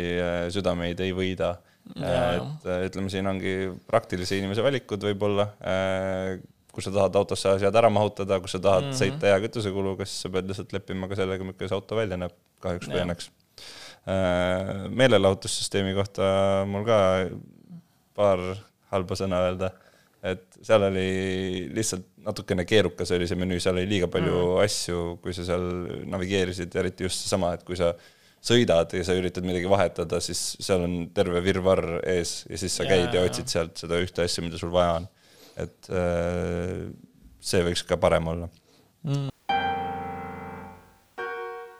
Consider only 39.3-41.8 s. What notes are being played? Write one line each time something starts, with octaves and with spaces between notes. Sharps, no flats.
G1 F2 A#4 G5
F#4 A#4 G6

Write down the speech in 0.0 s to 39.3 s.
äh, südameid ei võida. et ütleme, siin ongi praktilise inimese valikud võib-olla äh, kui sa tahad autosse asjad ära mahutada, kui sa tahad mm -hmm. sõita hea kütusekuluga, siis sa pead lihtsalt leppima ka sellega, milline see auto välja näeb, kahjuks või õnneks. Äh, meelelahutussüsteemi kohta mul ka paar halba sõna öelda, et seal oli lihtsalt natukene keerukas oli see menüü, seal oli liiga palju mm. asju, kui sa seal navigeerisid, eriti just seesama, et kui sa sõidad ja sa üritad midagi vahetada, siis seal on terve virvarr ees ja siis sa ja, käid ja otsid sealt seda ühte asja, mida sul vaja on et äh, see võiks ka parem olla. Mm..